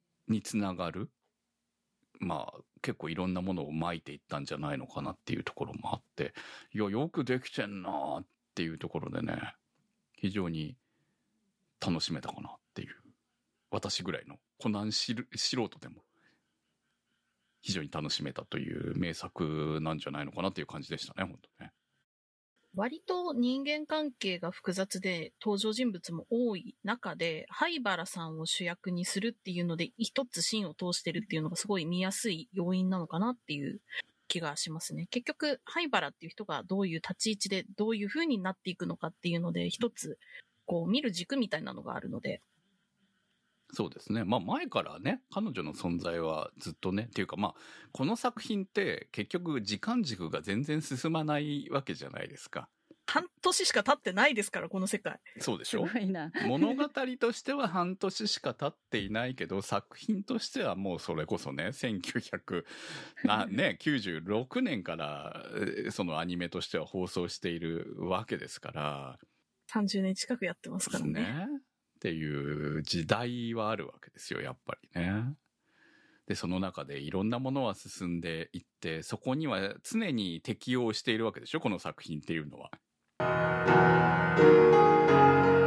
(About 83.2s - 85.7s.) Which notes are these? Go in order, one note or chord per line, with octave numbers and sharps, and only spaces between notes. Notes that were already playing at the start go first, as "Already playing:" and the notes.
Already playing: F#1 E2 B2 D#5
F#1 E2 B2 F#3
D#2 D#3 F#3 A#4
G#4
F#1 F#2 C#3 G#4
A#4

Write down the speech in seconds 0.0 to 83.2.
につながる、まあ結構いろんなものを巻いていったんじゃないのかなっていうところもあって、いや、よくできてんなっていうところでね、非常に楽しめたかなっていう。私ぐらいのコナン素人でも非常に楽しめたという名作なんじゃないのかなっていう感じでしたね、本当ね。割と人間関係が複雑で登場人物も多い中で、灰原さんを主役にするっていうので、一つシーンを通してるっていうのがすごい見やすい要因なのかなっていう気がしますね。結局、灰原っていう人がどういう立ち位置でどういう風になっていくのかっていうので、一つ、こう見る軸みたいなのがあるので、そうですね。まあ前からね、彼女の存在はずっとね、っていうかまあ、この作品って結局時間軸が全然進まないわけじゃないですか。半年しか経ってないですから、この世界。すそうでしょ？ごいな。物語 としては半年しか経っていないけど、作品としてはもうそれこそね、1900、な、 ね、96年から、えーそのアニメとしては放送しているわけですから、30年近くやってますからね。ね。っていう時代はあるわけですよ、やっぱりね。で、その中でいろんなものは進んでいって、そこには常に適応しているわけでしょ、この作品っていうのは。